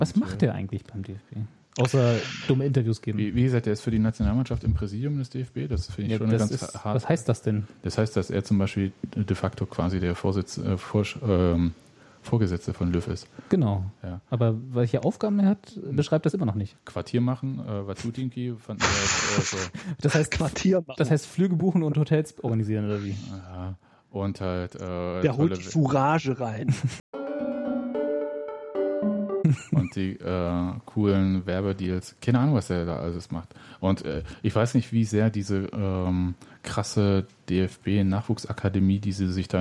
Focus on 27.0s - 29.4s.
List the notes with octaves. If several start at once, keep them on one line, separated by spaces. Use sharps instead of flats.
C#4 A4
D4
B3 C#4
D4
B3 C#4
D4 A4
A4
A4
D4 G4
G#3
G4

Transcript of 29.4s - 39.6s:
und die äh, coolen Werbedeals. Keine Ahnung, was er da alles macht. Und äh, ich weiß nicht, wie sehr diese ähm, krasse DFB-Nachwuchsakademie, die sie sich da